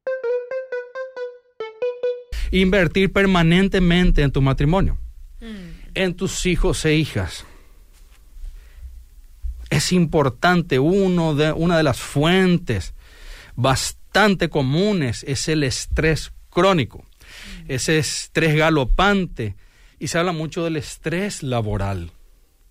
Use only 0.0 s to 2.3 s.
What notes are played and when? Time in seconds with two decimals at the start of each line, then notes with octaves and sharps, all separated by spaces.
0.07 C5
0.24 A#4
0.29 B4
0.51 C5
0.72 B4
0.95 C5
1.16 B4
1.60 A4
1.82 B4
2.03 B4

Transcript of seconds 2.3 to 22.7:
invertir permanentemente en tu matrimonio, mm. en tus hijos e hijas es importante, uno de, una de las fuentes bastante comunes es el estrés crónico. ese estrés galopante, y se habla mucho del estrés laboral.